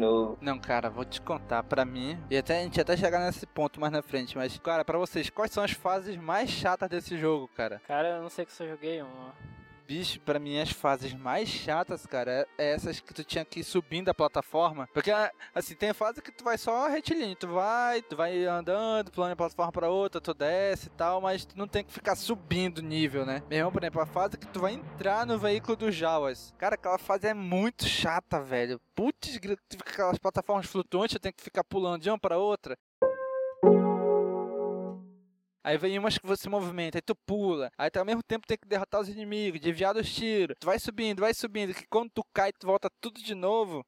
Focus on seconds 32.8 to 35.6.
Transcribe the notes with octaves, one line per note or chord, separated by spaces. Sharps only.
C5
F#3 A#3 G#4